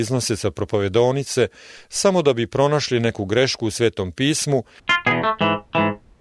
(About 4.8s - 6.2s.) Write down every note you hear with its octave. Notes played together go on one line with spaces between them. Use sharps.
F4
E2 B2 G#4
A3
G#2 E3
G#2 E3